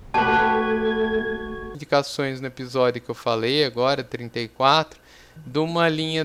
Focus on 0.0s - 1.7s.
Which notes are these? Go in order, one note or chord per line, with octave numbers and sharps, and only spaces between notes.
A3 F#4 G4 B4 A5 G#6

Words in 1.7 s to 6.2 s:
indicações no episódio que eu falei agora, 34, de uma linha